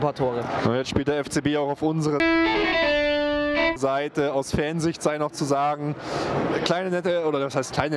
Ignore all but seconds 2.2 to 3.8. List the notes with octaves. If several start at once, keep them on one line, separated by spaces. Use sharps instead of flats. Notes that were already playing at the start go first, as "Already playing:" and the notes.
Already playing: E4
A4
G#4
F#4
E4
D4
E4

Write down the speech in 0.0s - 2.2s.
paar Tore. Und jetzt spielt der FCB auch auf unsere